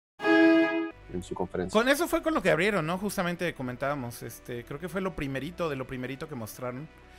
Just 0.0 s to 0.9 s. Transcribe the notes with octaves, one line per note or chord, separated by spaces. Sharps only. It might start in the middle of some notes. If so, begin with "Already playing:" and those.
E4 G#4